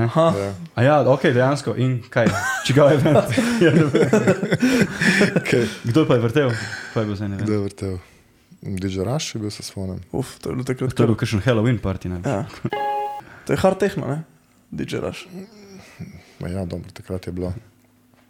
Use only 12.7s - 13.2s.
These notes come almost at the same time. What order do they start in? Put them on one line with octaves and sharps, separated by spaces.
G#4 C#5 G#5